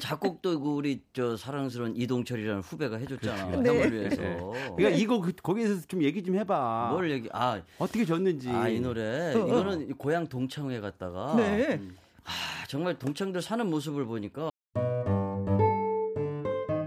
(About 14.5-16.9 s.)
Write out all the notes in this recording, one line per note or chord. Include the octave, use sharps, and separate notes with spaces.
B2
G2
G2
A4
D3
C5
D#3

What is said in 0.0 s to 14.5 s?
작곡도 그 우리 저 사랑스러운 이동철이라는 후배가 해줬잖아. 네. 형을 위해서. 네. 그러니까 이거 그, 거기에서 좀 얘기 좀 해봐. 뭘 얘기? 아 어떻게 졌는지. 아이 노래 어. 이거는 고향 동창회 갔다가. 네. 아, 정말 동창들 사는 모습을 보니까